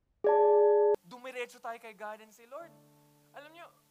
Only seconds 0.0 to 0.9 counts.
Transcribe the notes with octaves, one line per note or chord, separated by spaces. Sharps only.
G#4 D5 A5